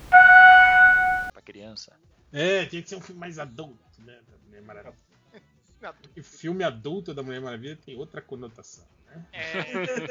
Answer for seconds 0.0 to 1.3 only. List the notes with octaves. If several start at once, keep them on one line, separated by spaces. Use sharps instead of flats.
F#5